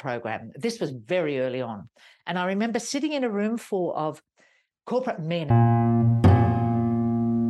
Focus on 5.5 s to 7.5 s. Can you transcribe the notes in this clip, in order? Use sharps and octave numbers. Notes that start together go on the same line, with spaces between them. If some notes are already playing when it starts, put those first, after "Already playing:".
Already playing: A#2
B2
A#2